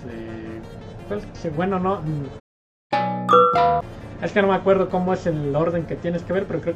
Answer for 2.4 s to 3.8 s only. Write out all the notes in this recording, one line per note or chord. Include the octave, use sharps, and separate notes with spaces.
B1 D5 G#5
B4 D6 D#6
D#2 F5 B5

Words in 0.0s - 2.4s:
eh, pues, bueno, no.